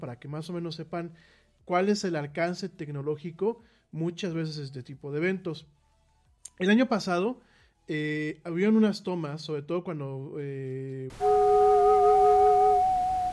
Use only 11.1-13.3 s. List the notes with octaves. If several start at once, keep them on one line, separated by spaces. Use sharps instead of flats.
G#4 F#5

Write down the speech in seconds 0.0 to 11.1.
para que más o menos sepan cuál es el alcance tecnológico muchas veces este tipo de eventos. El año pasado eh, habían unas tomas, sobre todo cuando eh,